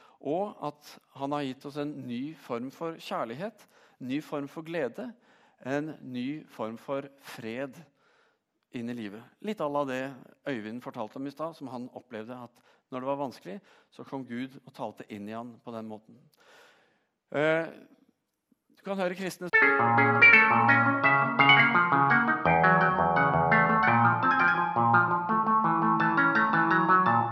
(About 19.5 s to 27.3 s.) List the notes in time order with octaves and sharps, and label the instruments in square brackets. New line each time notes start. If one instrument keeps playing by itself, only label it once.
[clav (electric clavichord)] A4
C#4 G#4
A#2
C#4 G#4
C#4
A#4
A3 A4
A#2
C#4 D#5
C#4
C#3 E5
A#3
C#3 F5
F#5
A#3 F5
F3
C#3
A#3 F#5
D#4
E2 G5
F#3
F#3 G5
E2
C#3 F#5
E2
A3 F5
A3
F#5
A#2 G5
F3
C4 A5
G#5
F3 G5
G#5
F3
A#2
F3
F3
A3
A3
E3
A3
E3 A5
C#4 A#5
A3 A#5
E3 A5
F#3 A#5
F#3
A#2 A5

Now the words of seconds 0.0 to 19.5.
Og at han har gitt oss en ny form for kjærlighet, en ny form for glede, en ny form for fred inn i livet. Litt à la det Øyvind fortalte om i stad, som han opplevde at når det var vanskelig, så kom Gud og talte inn i han på den måten. Eh, du kan høre kristne